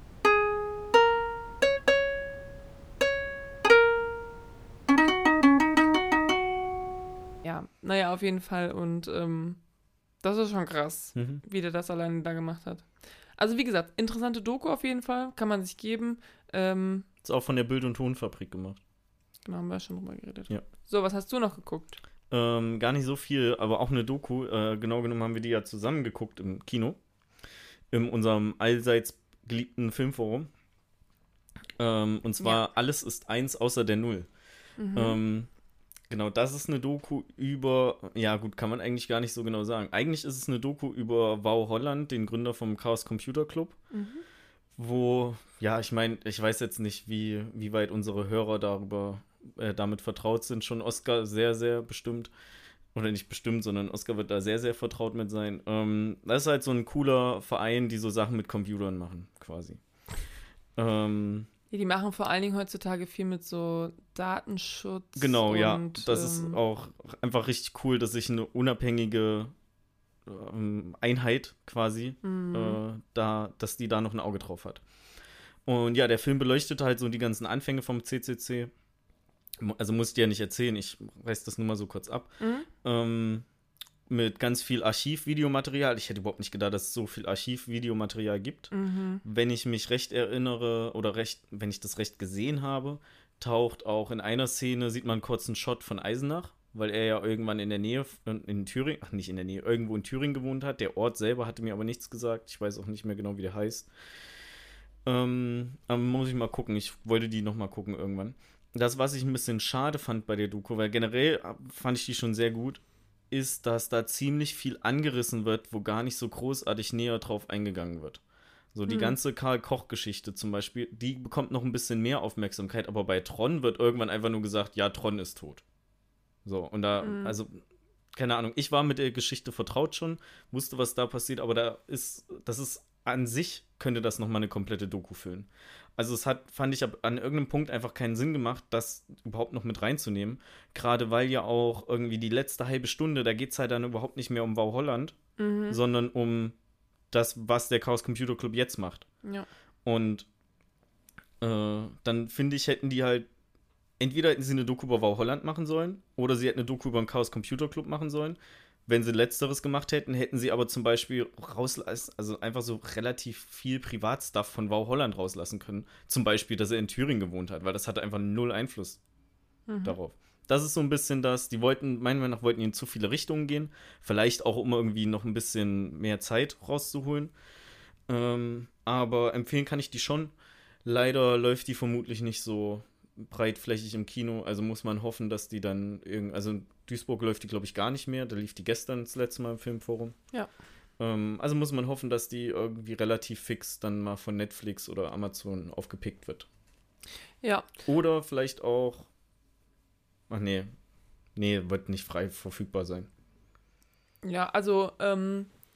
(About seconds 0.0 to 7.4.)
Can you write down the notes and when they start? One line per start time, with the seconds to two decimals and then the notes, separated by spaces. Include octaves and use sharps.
0.25 G#4
0.94 A#4
1.62 C#5
1.88 C#5
3.01 C#5
3.65 G#4
3.70 A#4
4.89 C#4
4.98 D#4
5.08 F#4
5.25 D#4
5.43 C#4
5.60 D#4
5.77 D#4
5.94 F#4
6.12 D#4
6.29 F#4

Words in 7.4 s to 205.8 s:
Ja, naja, auf jeden Fall. Und ähm, das ist schon krass, Mhm. wie der das alleine da gemacht hat. Also wie gesagt, interessante Doku auf jeden Fall, kann man sich geben. Ähm, Ist auch von der Bild- und Tonfabrik gemacht. genau, haben wir schon drüber geredet. Ja. So, was hast du noch geguckt? Ähm, gar nicht so viel, aber auch eine Doku. Äh, genau genommen haben wir die ja zusammen geguckt im Kino. In unserem allseits geliebten Filmforum. Ähm, und zwar Alles ist eins außer der Null. Mhm. Ähm, genau, das ist eine Doku über, ja gut, kann man eigentlich gar nicht so genau sagen. Eigentlich ist es eine Doku über Wow Holland, den Gründer vom Chaos Computer Club. Mhm. Wo, ja, ich meine, ich weiß jetzt nicht, wie, wie weit unsere Hörer darüber äh, damit vertraut sind. Schon Oscar sehr, sehr bestimmt. Oder nicht bestimmt, sondern Oscar wird da sehr, sehr vertraut mit sein. Ähm, das ist halt so ein cooler Verein, die so Sachen mit Computern machen, quasi. Ähm, Ja, die machen vor allen Dingen heutzutage viel mit so Datenschutz. Genau, ja. und, Das ist ähm, auch einfach richtig cool, dass sich eine unabhängige ähm, Einheit quasi Mhm. äh, da, dass die da noch ein Auge drauf hat. Und ja, der Film beleuchtet halt so die ganzen Anfänge vom CCC. Also muss ich dir ja nicht erzählen, ich reiß das nur mal so kurz ab. Mhm. Ähm, mit ganz viel Archivvideomaterial. Ich hätte überhaupt nicht gedacht, dass es so viel Archivvideomaterial gibt. Mhm. Wenn ich mich recht erinnere oder recht, wenn ich das recht gesehen habe, taucht auch in einer Szene, sieht man kurz einen Shot von Eisenach, weil er ja irgendwann in der Nähe, in, in Thüringen, ach nicht in der Nähe, irgendwo in Thüringen gewohnt hat. Der Ort selber hatte mir aber nichts gesagt. Ich weiß auch nicht mehr genau, wie der heißt. Ähm, aber muss ich mal gucken. Ich wollte die noch mal gucken irgendwann. Das, was ich ein bisschen schade fand bei der Doku, weil generell äh, fand ich die schon sehr gut, ist, dass da ziemlich viel angerissen wird, wo gar nicht so großartig näher drauf eingegangen wird. So die Hm. ganze Karl-Koch-Geschichte zum Beispiel, die bekommt noch ein bisschen mehr Aufmerksamkeit, aber bei Tron wird irgendwann einfach nur gesagt, ja, Tron ist tot. So, und da, Hm. also, keine Ahnung, ich war mit der Geschichte vertraut schon, wusste, was da passiert, aber da ist, das ist an sich könnte das nochmal eine komplette Doku füllen. Also es hat, fand ich, an irgendeinem Punkt einfach keinen Sinn gemacht, das überhaupt noch mit reinzunehmen. Gerade weil ja auch irgendwie die letzte halbe Stunde, da geht es halt dann überhaupt nicht mehr um Wow Holland, Mhm. sondern um das, was der Chaos Computer Club jetzt macht. Ja. Und äh, dann finde ich, hätten die halt entweder hätten sie eine Doku über Wow Holland machen sollen oder sie hätten eine Doku über den Chaos Computer Club machen sollen. Wenn sie letzteres gemacht hätten, hätten sie aber zum Beispiel rauslassen, also einfach so relativ viel Privatstuff von Wow Holland rauslassen können. Zum Beispiel, dass er in Thüringen gewohnt hat, weil das hatte einfach null Einfluss darauf. Das ist so ein bisschen das, die wollten, meiner Meinung nach, wollten in zu viele Richtungen gehen. Vielleicht auch, um irgendwie noch ein bisschen mehr Zeit rauszuholen. Ähm, aber empfehlen kann ich die schon. Leider läuft die vermutlich nicht so breitflächig im Kino. Also muss man hoffen, dass die dann irgend, also in Duisburg läuft die, glaube ich, gar nicht mehr. Da lief die gestern das letzte Mal im Filmforum. Ja. Ähm, also muss man hoffen, dass die irgendwie relativ fix dann mal von Netflix oder Amazon aufgepickt wird. Ja. Oder vielleicht auch. Ach nee. Nee, wird nicht frei verfügbar sein. Ja, also, ähm,